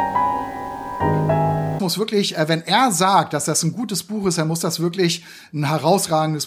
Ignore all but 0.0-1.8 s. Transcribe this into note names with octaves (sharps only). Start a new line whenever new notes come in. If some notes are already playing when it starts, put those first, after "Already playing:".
Already playing: G2 G3 C#4 G5 G#5 A#5
G#5 B5
G#1 G2 D#3 G#3 D#4 G5 A#5
E5 G#5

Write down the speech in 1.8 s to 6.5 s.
muss wirklich, äh, wenn er sagt, dass das ein gutes Buch ist, dann muss das wirklich ein herausragendes